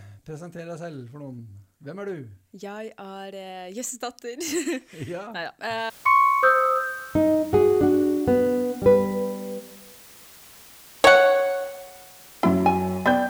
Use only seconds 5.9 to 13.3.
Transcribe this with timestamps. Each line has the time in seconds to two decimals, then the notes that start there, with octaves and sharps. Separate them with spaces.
6.05 C6 C#6 C#7
6.43 C5 D#6 E6 G6
7.15 D#4
7.53 F#4 G#4
7.81 D4 F#4
8.28 B3
8.82 G3 B4
11.04 C#5 F#5
12.43 F#2 F#3 E4
12.66 G#5
13.06 B3 D5 G5 G6